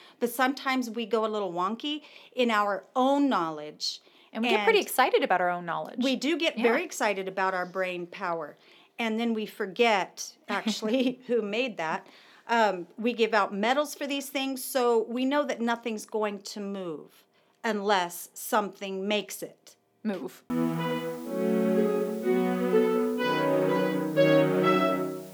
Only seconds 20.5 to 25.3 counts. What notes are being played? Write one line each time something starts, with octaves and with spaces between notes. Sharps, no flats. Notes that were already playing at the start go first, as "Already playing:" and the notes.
Already playing: E3 B3
B4
F#3 A3 C#4
G#4
F#3 B3 F#4
A4
D#3 F#3 C#4 B4
B4
D#3 F#3 C#4 C#5
E5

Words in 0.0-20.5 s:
But sometimes we go a little wonky in our own knowledge. And we get pretty excited about our own knowledge. we do get very excited about our brain power. And then we forget actually who made that. Um, we give out medals for these things so we know that nothing's going to move unless something makes it move.